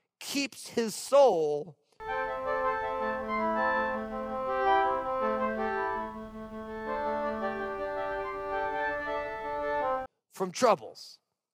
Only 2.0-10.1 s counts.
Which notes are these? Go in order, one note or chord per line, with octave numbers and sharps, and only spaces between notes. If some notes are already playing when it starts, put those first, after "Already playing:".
Already playing: A4
C4 G5
C4 E5
A4 D5
A4 C5
C4 E5
A3 A5
A3
C6
E4
C4 A5
A3
A3
C4
C4
G4
E4 G5
C4
C4
A3 A4
A3 C5
G4 A4
E4
A3
A3
A3
A3
A4
D4 C5
A3 A4
A3 D5
G4 D5
D4 G5
D4 D5
G4 E5
G5
G4
C6
D4
A4 G5
D4 G5
A5
D4
D5
A4 E5
A4
D4
A4
C4